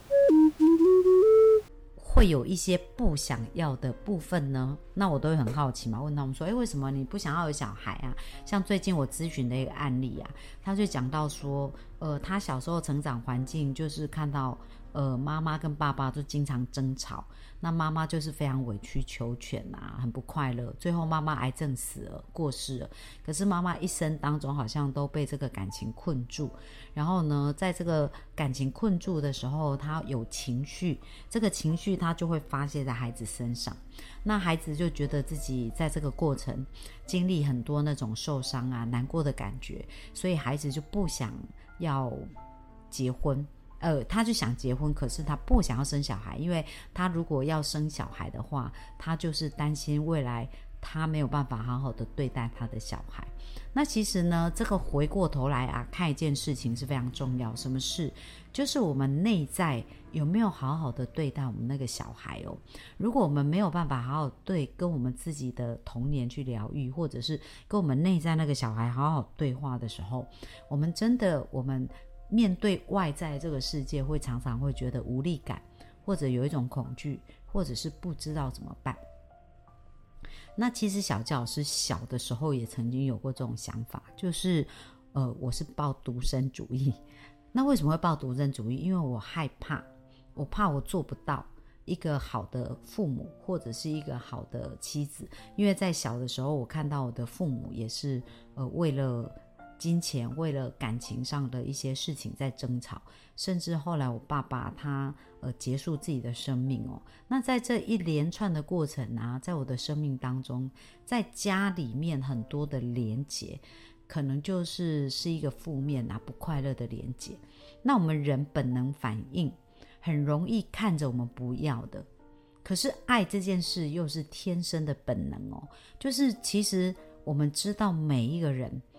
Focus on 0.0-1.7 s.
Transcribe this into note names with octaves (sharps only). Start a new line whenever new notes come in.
C#5
D#4
D#4
E4
E4
F#4
F#4
A4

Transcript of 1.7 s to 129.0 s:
会有一些不想要的部分呢？那我都会很好奇嘛，问他们说：“诶，为什么你不想要有小孩啊？”像最近我咨询的一个案例啊，他就讲到说，呃，他小时候成长环境就是看到。呃，妈妈跟爸爸都经常争吵，那妈妈就是非常委曲求全啊，很不快乐。最后妈妈癌症死了，过世了。可是妈妈一生当中好像都被这个感情困住，然后呢，在这个感情困住的时候，她有情绪，这个情绪她就会发泄在孩子身上。那孩子就觉得自己在这个过程经历很多那种受伤啊、难过的感觉，所以孩子就不想要结婚。呃，他就想结婚，可是他不想要生小孩，因为他如果要生小孩的话，他就是担心未来他没有办法好好的对待他的小孩。那其实呢，这个回过头来啊，看一件事情是非常重要，什么事？就是我们内在有没有好好的对待我们那个小孩哦？如果我们没有办法好好对跟我们自己的童年去疗愈，或者是跟我们内在那个小孩好好对话的时候，我们真的我们。面对外在这个世界，会常常会觉得无力感，或者有一种恐惧，或者是不知道怎么办。那其实小教师小的时候也曾经有过这种想法，就是呃，我是抱独身主义。那为什么会抱独身主义？因为我害怕，我怕我做不到一个好的父母，或者是一个好的妻子。因为在小的时候，我看到我的父母也是呃，为了。金钱为了感情上的一些事情在争吵，甚至后来我爸爸他呃结束自己的生命哦。那在这一连串的过程啊，在我的生命当中，在家里面很多的连结，可能就是是一个负面啊不快乐的连结。那我们人本能反应很容易看着我们不要的，可是爱这件事又是天生的本能哦。就是其实我们知道每一个人。